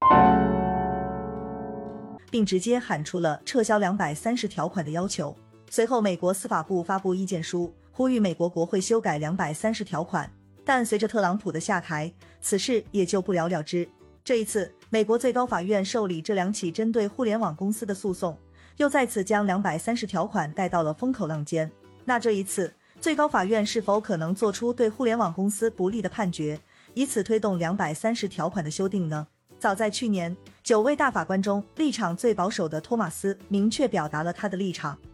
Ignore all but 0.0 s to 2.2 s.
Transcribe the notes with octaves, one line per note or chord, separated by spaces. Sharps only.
C6
C#2 C#3 F#3 A3 C#4 F#5 A5